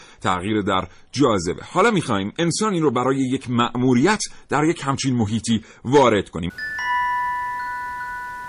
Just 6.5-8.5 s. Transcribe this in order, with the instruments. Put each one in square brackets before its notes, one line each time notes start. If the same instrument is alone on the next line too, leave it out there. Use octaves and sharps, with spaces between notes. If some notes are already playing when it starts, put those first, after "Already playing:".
Already playing: [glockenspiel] F#6
A6
B5 B6
B5
F#6
F#6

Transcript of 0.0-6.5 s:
تغییر در جاذبه. حالا می‌خوایم انسان این رو برای یک مأموریت در یک همچین محیطی وارد کنیم.